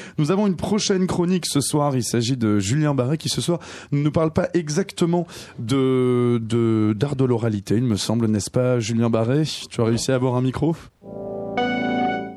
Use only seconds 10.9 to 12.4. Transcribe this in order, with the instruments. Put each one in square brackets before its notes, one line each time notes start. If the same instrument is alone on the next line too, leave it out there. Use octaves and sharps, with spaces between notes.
[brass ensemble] A1 B2 G3
[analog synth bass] B3 [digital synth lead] F#5